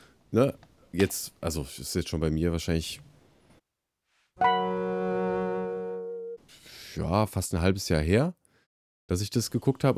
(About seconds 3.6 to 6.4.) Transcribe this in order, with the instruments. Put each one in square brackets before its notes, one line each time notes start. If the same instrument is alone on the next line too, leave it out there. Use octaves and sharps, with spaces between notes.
[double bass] F#3 [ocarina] A#4 [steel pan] F#5 B5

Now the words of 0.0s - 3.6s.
ne, jetzt, also ist jetzt schon bei mir wahrscheinlich,